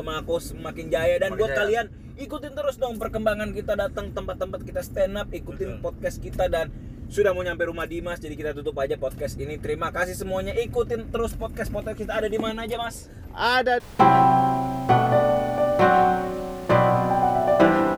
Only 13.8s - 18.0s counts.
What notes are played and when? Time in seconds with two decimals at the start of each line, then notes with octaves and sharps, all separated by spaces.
13.99 C3 F#3 C4 E4 G5
14.89 B2 A3 D4 F#5
15.12 D5
15.58 D5
15.79 F#3 C4 F#4 D5
16.69 B2 F#3 C4 E4 D5
17.10 G5
17.22 F#5
17.34 E5
17.47 D5
17.60 E3 G3 D4 C5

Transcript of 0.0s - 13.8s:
Mako semakin jaya dan Semakin buat jaya. kalian ikutin terus dong perkembangan kita datang tempat-tempat kita stand up ikutin Betul. podcast kita dan sudah mau nyampe rumah Dimas jadi kita tutup aja podcast ini. Terima kasih semuanya. Ikutin terus podcast podcast kita ada di mana aja Mas? Ada